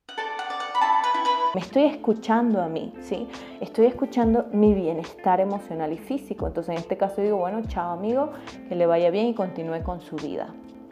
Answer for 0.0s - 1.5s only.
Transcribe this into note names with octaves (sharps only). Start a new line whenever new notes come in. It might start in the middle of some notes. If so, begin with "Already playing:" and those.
F#5
A4 D5 A5
F#5
D5
F#5
B5
E4 A4 A5
B4 B5
E4
B4 B5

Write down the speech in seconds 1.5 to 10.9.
Me estoy escuchando a mí, ¿sí? Estoy escuchando mi bienestar emocional y físico. Entonces, en este caso digo, bueno, chao amigo, que le vaya bien y continúe con su vida.